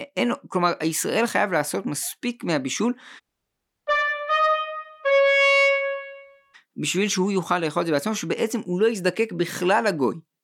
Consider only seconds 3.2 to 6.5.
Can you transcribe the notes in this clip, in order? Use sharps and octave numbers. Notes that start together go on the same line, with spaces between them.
D5
D#5
C#5